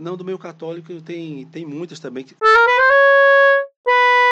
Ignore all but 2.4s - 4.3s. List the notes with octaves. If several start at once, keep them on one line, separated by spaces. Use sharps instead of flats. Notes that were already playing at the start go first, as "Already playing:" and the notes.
A4
A#4
B4
C5
C#5
B4